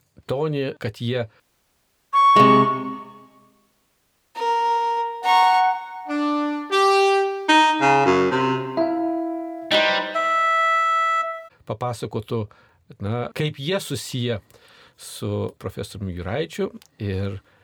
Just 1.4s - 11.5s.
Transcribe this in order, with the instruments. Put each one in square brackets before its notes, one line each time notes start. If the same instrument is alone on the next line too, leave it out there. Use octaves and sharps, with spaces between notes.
[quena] C#6
[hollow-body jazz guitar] C3 G#3
[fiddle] A#4
[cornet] F#5 [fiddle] A#5 C#6
[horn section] D4
G4
[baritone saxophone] D#4
C#3
F#2
C3
[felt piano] E4 [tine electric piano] E5 F5
[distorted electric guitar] G3 [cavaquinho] D#4 B4 C5
[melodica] E5